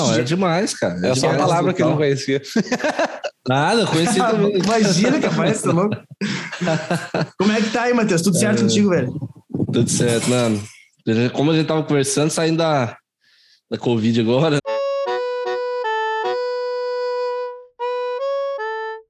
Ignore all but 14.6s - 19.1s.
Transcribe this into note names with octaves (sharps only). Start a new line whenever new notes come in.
A4 C#5
F#4 B4
F#4 B4
A4
F#4 B4
B4
C#5
A4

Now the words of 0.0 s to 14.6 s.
Não, é demais, cara. É, é só a palavra que eu não conhecia. Nada, conheci também. Imagina, capaz, tá louco? Como é que tá aí, Matheus? Tudo certo é, contigo, velho? Tudo certo, mano. Como a gente tava conversando, saindo da, da Covid agora,